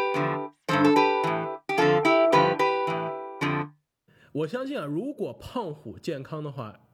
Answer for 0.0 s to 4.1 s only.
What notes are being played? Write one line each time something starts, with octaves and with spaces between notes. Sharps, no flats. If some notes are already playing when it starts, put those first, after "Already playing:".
Already playing: G4 B4
E2 D3 F3
G2 D3 F3 A4 C5
A4
G4 B4
A2 E3
G4
F2 D3 F3 F4 A4
E4 G4
G2 D3 F3 G4 B4
G4 B4
A2 E3
F2 D3 F3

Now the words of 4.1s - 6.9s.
我相信啊，如果胖虎健康的话。